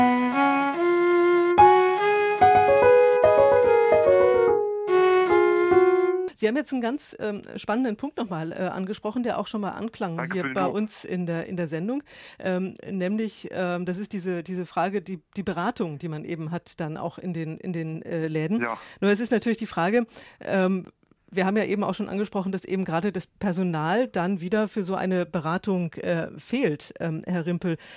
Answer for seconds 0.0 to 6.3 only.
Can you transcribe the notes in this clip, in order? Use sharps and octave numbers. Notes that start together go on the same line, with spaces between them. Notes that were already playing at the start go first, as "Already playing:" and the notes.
Already playing: B3 F#5
C#4
F4
F#4 G#5
G#4
G#4 F#5
F#5
C#5
B4
G#4 D#5
C#5
B4
G#4 A#4
D#5
F#4 C#5
B4
A#4
G#4
F#4
F4 G#4
F#4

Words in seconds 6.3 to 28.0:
Sie haben jetzt einen ganz ähm, spannenden Punkt nochmal äh, angesprochen, der auch schon mal anklang Danke hier bei uns in der in der Sendung, ähm, nämlich ähm, das ist diese diese Frage die die Beratung, die man eben hat dann auch in den in den äh, Läden. Ja. Nur es ist natürlich die Frage, ähm, wir haben ja eben auch schon angesprochen, dass eben gerade das Personal dann wieder für so eine Beratung äh, fehlt, ähm, Herr Rimpel.